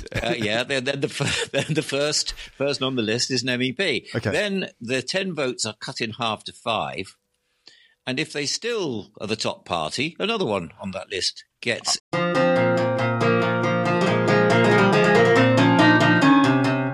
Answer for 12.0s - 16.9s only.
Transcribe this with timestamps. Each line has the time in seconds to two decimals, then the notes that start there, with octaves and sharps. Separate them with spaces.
12.13 F3
12.35 F3 C4
12.56 A#2
12.77 A#2
12.98 A#2
13.21 F3 A#3
13.42 A#2
13.63 F3
13.85 F3
14.01 G3
14.06 A#2 G#3
14.28 F3 G#3
14.50 A#2 A#3
14.64 G#3
14.71 F3
14.78 G3
14.93 F3 G#3
15.04 G#3
15.15 A#2 A#3
15.25 A#3
15.35 A#2 C4
15.57 F3 C#4
15.79 A#2 D#4
16.00 F3 D#4
16.21 D#3 C#4
16.44 C3
16.64 C3